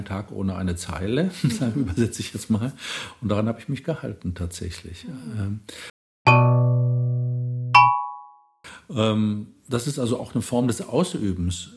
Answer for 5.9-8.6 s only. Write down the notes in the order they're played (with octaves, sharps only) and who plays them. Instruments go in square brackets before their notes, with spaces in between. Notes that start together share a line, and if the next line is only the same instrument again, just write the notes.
[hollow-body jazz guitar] B2 D5 [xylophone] A5 C#6 D#7
[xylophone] G#5 B5 C#6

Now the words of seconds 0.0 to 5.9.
Tag ohne eine Zeile, übersetze ich jetzt mal. Und daran habe ich mich gehalten tatsächlich. Mhm. Ähm,